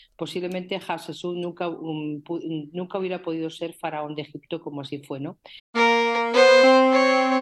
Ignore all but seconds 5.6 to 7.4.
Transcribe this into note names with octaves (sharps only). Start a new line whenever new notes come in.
A#3 A#4
B3 C5
C4
C#5